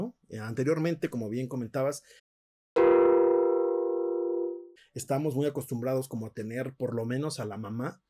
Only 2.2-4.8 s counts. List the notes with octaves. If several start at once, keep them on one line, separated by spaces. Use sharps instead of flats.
F4 G4 A#4 B4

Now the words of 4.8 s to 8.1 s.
estamos muy acostumbrados como a tener por lo menos a la mamá